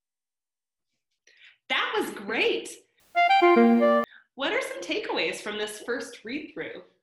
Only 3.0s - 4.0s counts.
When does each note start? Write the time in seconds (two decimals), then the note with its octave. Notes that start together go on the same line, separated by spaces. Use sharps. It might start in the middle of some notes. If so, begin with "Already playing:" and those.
3.16 F5
3.29 G5
3.42 F4
3.56 A#3
3.81 D5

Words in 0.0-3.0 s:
That was great.